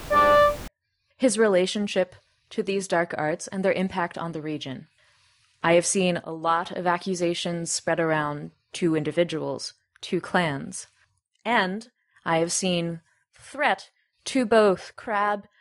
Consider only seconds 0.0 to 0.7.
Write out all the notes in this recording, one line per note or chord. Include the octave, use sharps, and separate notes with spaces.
G#2 G3 D4 D5